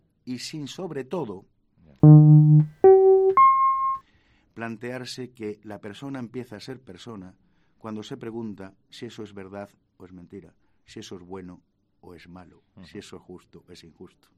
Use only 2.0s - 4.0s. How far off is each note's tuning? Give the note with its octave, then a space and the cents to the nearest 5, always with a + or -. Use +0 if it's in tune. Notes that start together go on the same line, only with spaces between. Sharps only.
D#3 -45
G4 -40
C6 +40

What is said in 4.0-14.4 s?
plantearse que la persona empieza a ser persona cuando se pregunta si eso es verdad o es mentira, si eso es bueno o es malo, si eso es justo o es injusto.